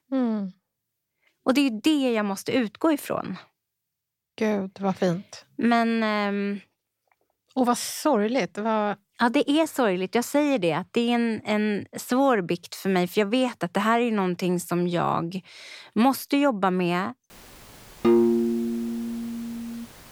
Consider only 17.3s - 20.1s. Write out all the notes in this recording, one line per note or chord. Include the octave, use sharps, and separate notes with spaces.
A#3 F4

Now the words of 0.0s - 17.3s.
Mm. Och det är ju det jag måste utgå ifrån. Gud, vad fint. Men ehm, Och vad sorgligt. Vad... ja, det är sorgligt. Jag säger det. Att det är en, en svår bikt för mig. För jag vet att det här är någonting som jag måste jobba med